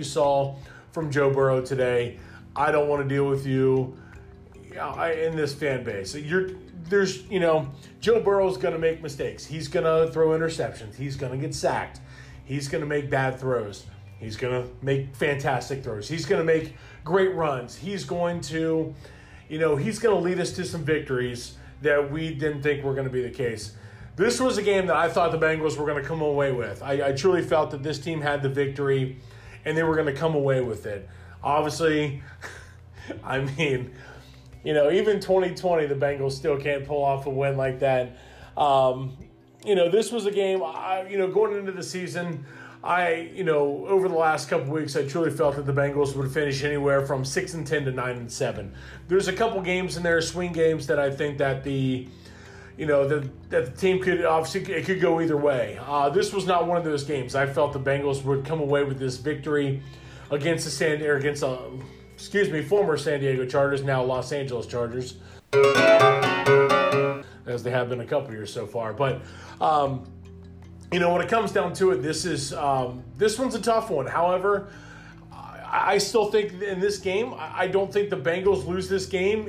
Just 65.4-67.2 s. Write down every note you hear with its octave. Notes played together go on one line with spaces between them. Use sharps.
C#3
C#5
F#3 C#4 E4 B4
A4
C#3 G4
F#3 C#4 A4
C#3 B4
F#3 C#4 D5
C#3